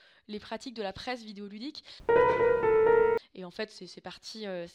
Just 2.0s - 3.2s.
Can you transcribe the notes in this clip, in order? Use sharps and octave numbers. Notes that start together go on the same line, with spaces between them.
A#4
B4
B4
A#4
A4
A#4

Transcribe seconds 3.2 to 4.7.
Et en fait, c'est parti,